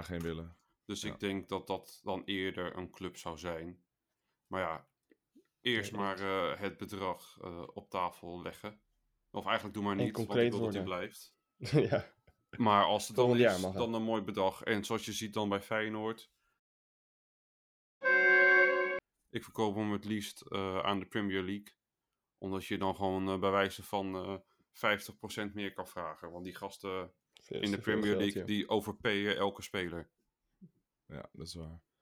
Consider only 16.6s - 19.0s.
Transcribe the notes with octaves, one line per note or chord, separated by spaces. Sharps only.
F#4 C5 C#5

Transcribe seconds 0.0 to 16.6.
graag heen willen. Dus Ja. ik denk dat dat dan eerder een club zou zijn. Maar ja, eerst maar eh, het bedrag eh, op tafel leggen. Of eigenlijk doe maar niet, want ik wil dat hij blijft. ja. Maar als het dan is, dan een mooi bedrag. En zoals je ziet dan bij Feyenoord.